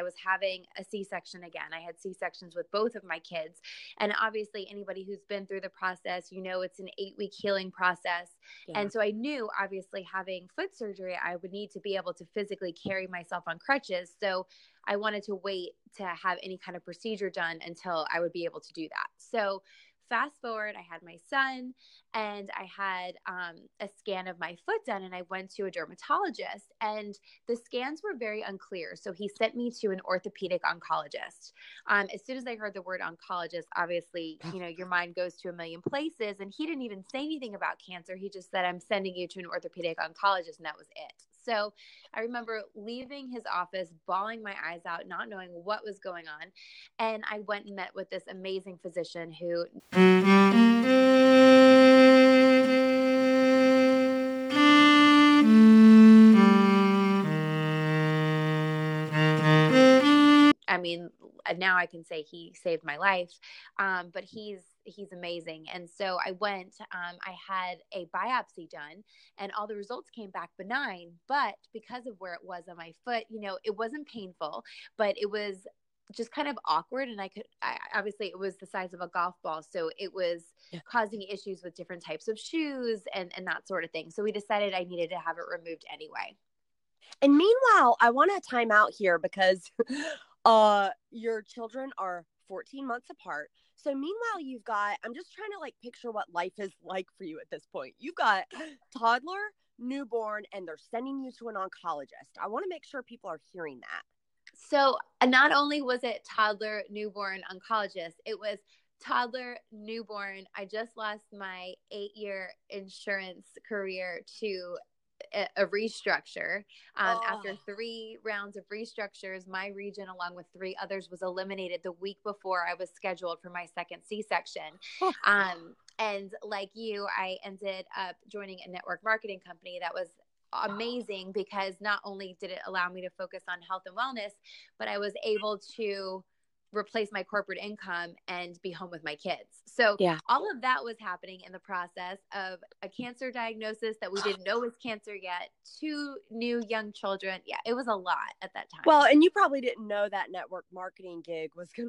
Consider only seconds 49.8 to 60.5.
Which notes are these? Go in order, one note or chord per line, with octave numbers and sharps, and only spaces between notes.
F#3
G3
A#3
C4
C4
D4
A3
G3
D#3
D#3
D#3
C4
D4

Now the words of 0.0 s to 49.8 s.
was having a C section again. I had C sections with both of my kids. And obviously, anybody who's been through the process, you know, it's an eight week healing process. Yeah. And so I knew obviously having foot surgery, I would need to be able to physically carry myself on crutches. So I wanted to wait to have any kind of procedure done until I would be able to do that. So fast forward, I had my son and I had um, a scan of my foot done, and I went to a dermatologist, and the scans were very unclear. So he sent me to an orthopedic oncologist. Um, as soon as I heard the word oncologist, obviously, you know, your mind goes to a million places, and he didn't even say anything about cancer. He just said, I'm sending you to an orthopedic oncologist, and that was it. So I remember leaving his office, bawling my eyes out, not knowing what was going on. And I went and met with this amazing physician who,